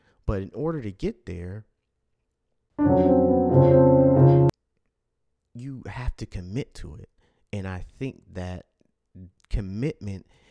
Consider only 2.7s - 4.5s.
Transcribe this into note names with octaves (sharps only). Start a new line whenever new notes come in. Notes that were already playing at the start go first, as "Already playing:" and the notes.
D4
F2 D3 F#3 C#4
C4
B3
F2 C#3 F3 C4
C#4
C4
F2 C#3 F3 D#4